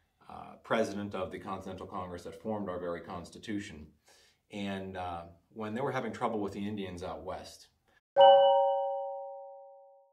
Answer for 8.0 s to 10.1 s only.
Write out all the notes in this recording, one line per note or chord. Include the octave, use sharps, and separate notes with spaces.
C#5 G5 A#5 F#7